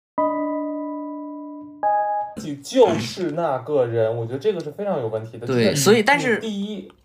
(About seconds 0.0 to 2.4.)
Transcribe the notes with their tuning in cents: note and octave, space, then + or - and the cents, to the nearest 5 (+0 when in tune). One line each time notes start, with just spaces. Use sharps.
D4 +0 D#5 +5 B5 +0
D#5 +0 G#5 -5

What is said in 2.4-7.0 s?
己就是那个人，我觉得这个是非常有问题的。对，所以但是第一，